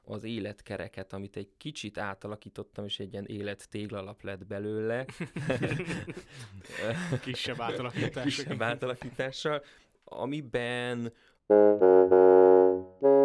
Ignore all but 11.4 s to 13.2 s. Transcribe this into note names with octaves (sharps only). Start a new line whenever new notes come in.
G#2
F#2
F#2
C#3